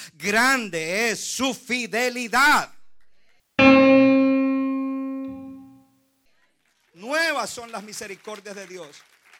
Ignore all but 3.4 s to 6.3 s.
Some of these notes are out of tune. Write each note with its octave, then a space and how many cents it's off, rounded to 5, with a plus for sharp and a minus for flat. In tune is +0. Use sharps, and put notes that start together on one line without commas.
C4 +40